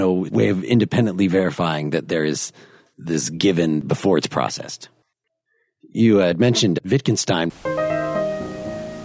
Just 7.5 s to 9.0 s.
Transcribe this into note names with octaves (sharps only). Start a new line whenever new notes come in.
D#3 C5
D#5
D#3 E5
E5
G3 D#5
B1
A1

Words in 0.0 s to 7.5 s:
no way of independently verifying that there is this given before it's processed? You had mentioned Wittgenstein